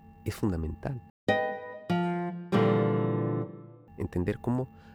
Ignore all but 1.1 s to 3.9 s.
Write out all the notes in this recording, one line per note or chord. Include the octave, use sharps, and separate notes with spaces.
B4 D#5 G5
F3
A#2 D3 E3 F3 G3